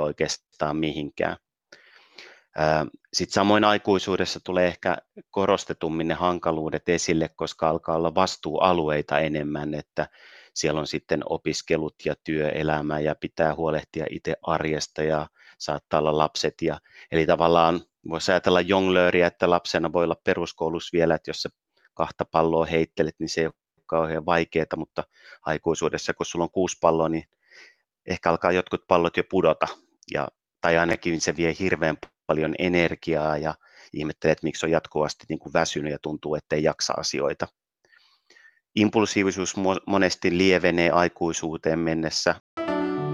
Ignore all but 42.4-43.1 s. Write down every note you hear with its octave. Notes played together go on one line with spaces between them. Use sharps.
E4
F#3 D4
D3